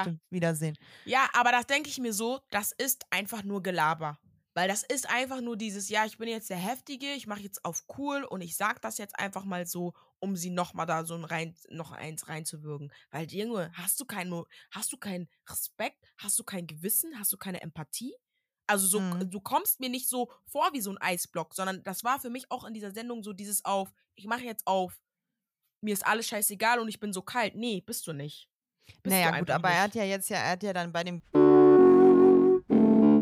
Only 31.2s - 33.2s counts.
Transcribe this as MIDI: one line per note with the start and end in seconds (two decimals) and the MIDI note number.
31.34 31.73 50
31.34 32.55 66
31.78 32.52 30
32.70 32.98 27
32.70 33.18 57
33.02 33.17 38